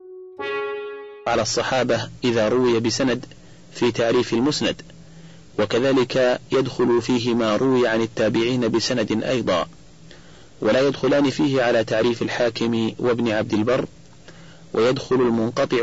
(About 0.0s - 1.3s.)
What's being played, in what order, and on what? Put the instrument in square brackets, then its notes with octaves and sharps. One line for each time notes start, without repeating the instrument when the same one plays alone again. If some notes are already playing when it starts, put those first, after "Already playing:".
Already playing: [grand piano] F#4
[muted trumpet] C#4 [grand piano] G#4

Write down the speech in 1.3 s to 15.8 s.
على الصحابة إذا روي بسند في تعريف المسند وكذلك يدخل فيه ما روي عن التابعين بسند أيضا ولا يدخلان فيه على تعريف الحاكم وابن عبد البر ويدخل المنقطع